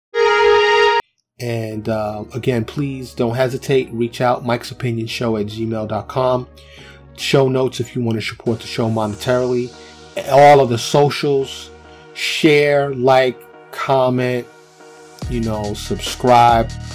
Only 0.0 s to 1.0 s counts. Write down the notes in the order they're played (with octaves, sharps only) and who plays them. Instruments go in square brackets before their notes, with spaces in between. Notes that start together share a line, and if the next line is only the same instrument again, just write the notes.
[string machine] G#4 A#4 A#5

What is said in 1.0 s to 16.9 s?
And uh, again, please don't hesitate. Reach out, Mike's Opinion Show at gmail.com. Show notes if you want to support the show monetarily. All of the socials, share, like, comment, you know, subscribe.